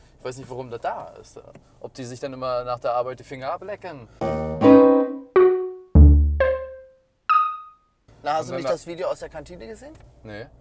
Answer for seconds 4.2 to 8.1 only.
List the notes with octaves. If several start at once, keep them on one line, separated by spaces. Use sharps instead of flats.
D#2
C4 C#4 D#4 B4 C5
F#4
D2
C5
D#6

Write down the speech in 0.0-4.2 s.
Ich weiß nicht, warum das da ist. Ob die sich dann immer nach der Arbeit die Finger ablecken.